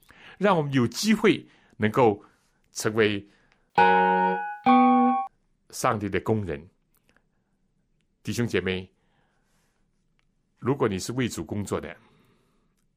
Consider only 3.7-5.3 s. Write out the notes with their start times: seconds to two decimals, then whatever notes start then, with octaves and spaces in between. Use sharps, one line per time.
3.78 F#3 A#4 G#5 F#6
4.66 B3 G5 C#6